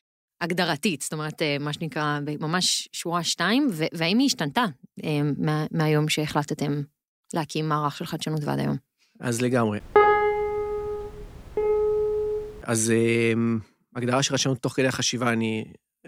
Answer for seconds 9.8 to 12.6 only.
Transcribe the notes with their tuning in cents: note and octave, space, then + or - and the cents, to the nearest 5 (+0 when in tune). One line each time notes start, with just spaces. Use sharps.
G#4 +10
G#4 +35